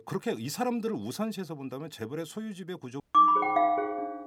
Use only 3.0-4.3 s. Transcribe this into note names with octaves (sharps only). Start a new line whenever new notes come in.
D#4 D6
B5
G#4 C5
G5
D#4 F5
G#4 C5
D4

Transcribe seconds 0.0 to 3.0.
그렇게 이 사람들을 우선시해서 본다면 재벌의 소유지배 구조